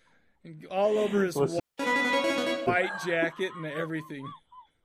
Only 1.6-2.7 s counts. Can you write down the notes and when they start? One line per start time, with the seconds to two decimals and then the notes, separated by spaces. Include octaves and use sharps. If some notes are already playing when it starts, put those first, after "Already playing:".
1.79 C#4 B4
1.87 B3
1.96 C#4
2.05 B3
2.13 C#4 C#5
2.24 E4
2.30 C#4
2.38 B3
2.46 E4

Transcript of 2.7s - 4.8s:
white jacket and everything.